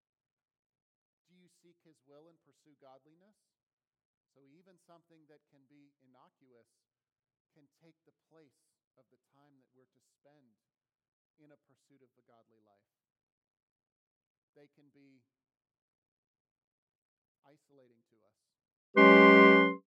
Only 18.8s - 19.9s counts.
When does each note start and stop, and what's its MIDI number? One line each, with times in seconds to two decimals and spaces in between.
18.96 19.71 54
18.96 19.71 56
18.96 19.71 61
18.96 19.71 67
18.96 19.71 71
18.96 19.71 84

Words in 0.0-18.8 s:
Do you seek His will and pursue godliness? So, even something that can be innocuous can take the place of the time that we're to spend in a pursuit of a godly life. They can be isolating to us,